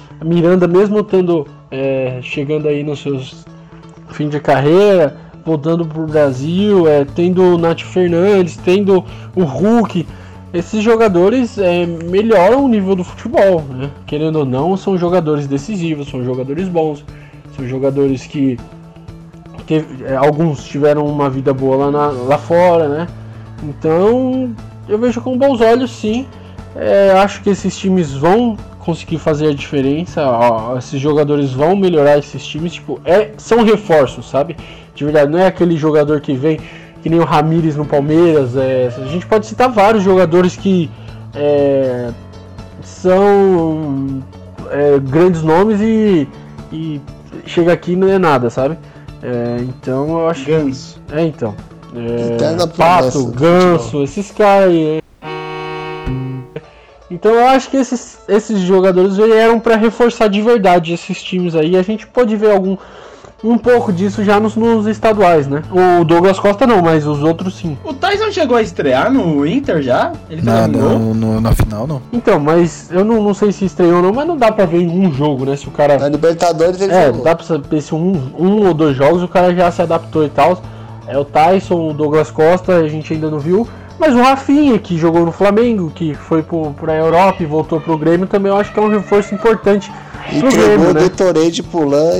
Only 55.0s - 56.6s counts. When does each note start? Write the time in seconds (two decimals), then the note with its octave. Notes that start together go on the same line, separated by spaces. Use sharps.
55.22 D#3 F#4
56.06 C3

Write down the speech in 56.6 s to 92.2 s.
é. Então eu acho que esses, esses jogadores vieram pra reforçar de verdade esses times aí. A gente pode ver algum um pouco disso já nos, nos estaduais, né? O Douglas Costa não, mas os outros sim. O Tyson chegou a estrear no Inter já? Ele Na, no, no- na final, não. Então, mas eu não, não sei se estreou ou não, mas não dá pra ver em um jogo, né? Se o cara. Na Libertadores ele É, jogou. dá pra saber se um, um ou dois jogos o cara já se adaptou e tal. É o Tyson, o Douglas Costa, a gente ainda não viu. Mas o Rafinha, que jogou no Flamengo, que foi pro, pra Europa e voltou pro Grêmio, também eu acho que é um reforço importante Entregou o né? Detorei pro Lan